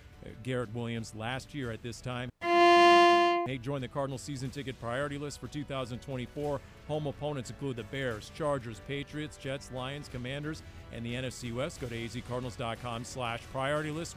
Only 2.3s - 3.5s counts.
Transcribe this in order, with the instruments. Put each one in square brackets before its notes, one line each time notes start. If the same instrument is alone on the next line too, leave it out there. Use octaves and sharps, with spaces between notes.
[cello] F4